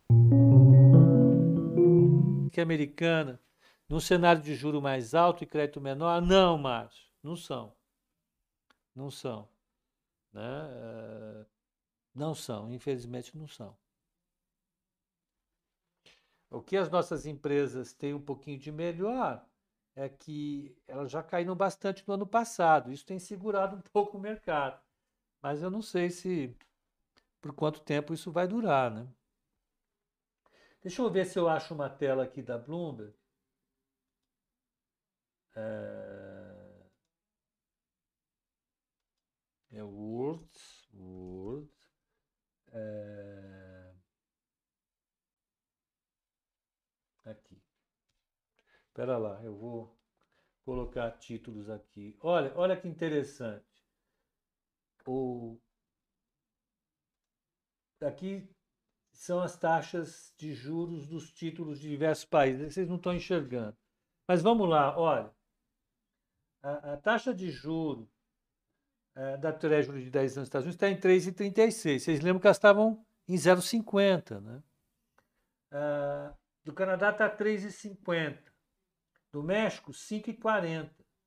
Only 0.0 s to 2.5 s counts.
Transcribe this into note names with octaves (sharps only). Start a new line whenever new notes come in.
A#2
C#4
C3
C#4
E3
A#3
E3
E3
F4
C#3
G3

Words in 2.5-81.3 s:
que a americana, num cenário de juro mais alto e crédito menor? Não, Márcio, não são. Não são. Né? É, não são, infelizmente não são. O que as nossas empresas têm um pouquinho de melhor é que elas já caíram bastante no ano passado. Isso tem segurado um pouco o mercado. Mas eu não sei se por quanto tempo isso vai durar, né? Deixa eu ver se eu acho uma tela aqui da Bloomberg. É, é Word, Word. É... Aqui. Espera lá, eu vou colocar títulos aqui. Olha, olha que interessante. O... Aqui são as taxas de juros dos títulos de diversos países. Vocês não estão enxergando. Mas vamos lá, olha. A, a taxa de juros é, da Treasury de 10 anos dos Estados Unidos está em 3,36. Vocês lembram que elas estavam em 0,50, né? Uh, do Canadá está 3,50. Do México, 5,40.